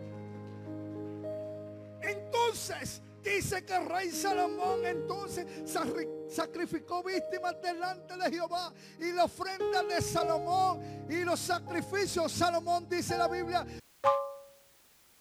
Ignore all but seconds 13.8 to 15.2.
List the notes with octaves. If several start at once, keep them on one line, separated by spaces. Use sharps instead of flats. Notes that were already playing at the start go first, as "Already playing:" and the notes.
C#5 G#5 C6 D6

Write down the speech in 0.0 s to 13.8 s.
Entonces, dice que el rey Salomón entonces sacrificó víctimas delante de Jehová y la ofrenda de Salomón y los sacrificios. Salomón dice la Biblia